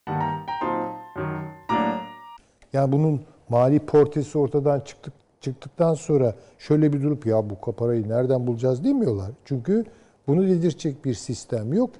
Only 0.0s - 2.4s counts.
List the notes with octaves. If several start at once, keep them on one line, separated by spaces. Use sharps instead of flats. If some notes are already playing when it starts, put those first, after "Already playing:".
G2 D#3 G3 A#3 F#5 A5
G5 A#5
G5 A#5
A#2 F#3 C4 D#4 A5 C6
F#2 D#3 F#3
A2 F#3 A#3 D4 A#5 D6